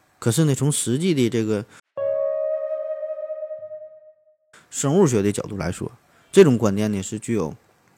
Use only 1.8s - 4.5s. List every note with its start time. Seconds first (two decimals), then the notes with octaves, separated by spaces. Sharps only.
1.97 C#5 D#5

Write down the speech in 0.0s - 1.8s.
可是呢，从实际的这个